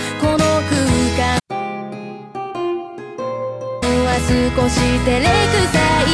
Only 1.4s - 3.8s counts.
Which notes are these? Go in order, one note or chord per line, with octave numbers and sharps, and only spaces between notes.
C#3 F3 G#3 G4
G#4
G4
F4
G#4
A#2 G3 C5
C5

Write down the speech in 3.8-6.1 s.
は少し照れくさ